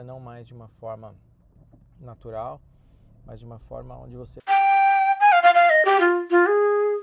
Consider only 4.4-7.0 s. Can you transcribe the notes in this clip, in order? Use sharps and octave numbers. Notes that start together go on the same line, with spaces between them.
G5
G#5
F5
F5
F5
D#5
G4
F4
F4
G#4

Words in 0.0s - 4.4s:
não mais de uma forma natural, mas de uma forma onde você